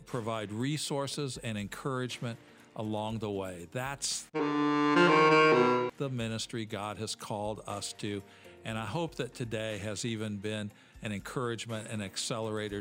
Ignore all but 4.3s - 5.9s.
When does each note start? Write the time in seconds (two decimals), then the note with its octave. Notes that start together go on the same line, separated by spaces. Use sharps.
4.35 D#3
4.40 D3
4.96 F3
5.08 D#3
5.30 D#3
5.53 B2